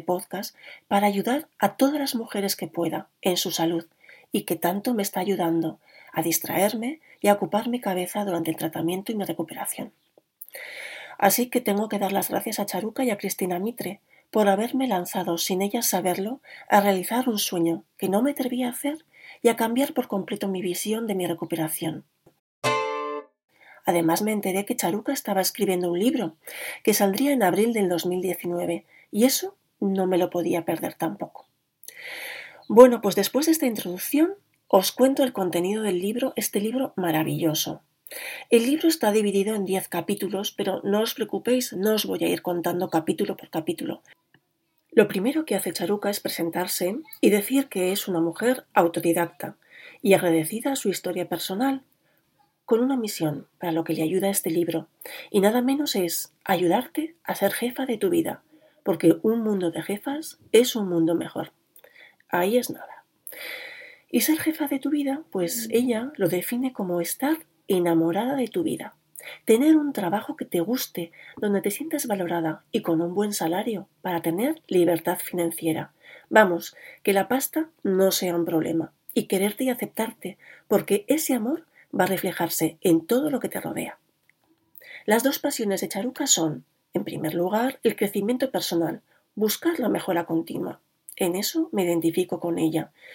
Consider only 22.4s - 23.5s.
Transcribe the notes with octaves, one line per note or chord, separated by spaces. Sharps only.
D4 A4 C5 D5